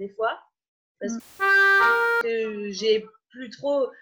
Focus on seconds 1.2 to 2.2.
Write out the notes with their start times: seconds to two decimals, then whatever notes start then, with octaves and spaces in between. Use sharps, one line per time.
1.41 G4
1.80 A#4